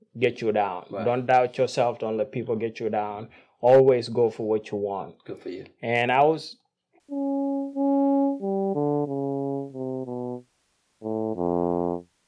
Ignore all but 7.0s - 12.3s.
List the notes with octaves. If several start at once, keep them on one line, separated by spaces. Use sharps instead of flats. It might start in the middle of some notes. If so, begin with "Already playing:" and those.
C#4
C#4
G3
D3
C#3
C3
B2
A2
F2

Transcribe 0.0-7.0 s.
get you down. Right. Don't doubt yourself. Don't let people get you down. Always go for what you want Good for you. and I was